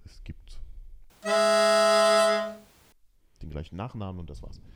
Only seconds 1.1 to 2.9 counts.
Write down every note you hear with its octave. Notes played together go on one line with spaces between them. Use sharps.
G#3 E5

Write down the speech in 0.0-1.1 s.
Es gibt